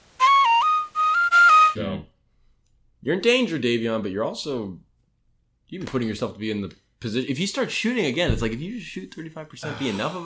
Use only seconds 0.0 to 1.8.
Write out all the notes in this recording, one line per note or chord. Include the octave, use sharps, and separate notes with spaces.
C6
C#6
A#5
D#6
D#6
F6
F6
D#6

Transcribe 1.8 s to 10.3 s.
So you're in danger, Davion, but you're also you've putting yourself to be in the position. If you start shooting again, it's like if you just shoot 35%, be enough of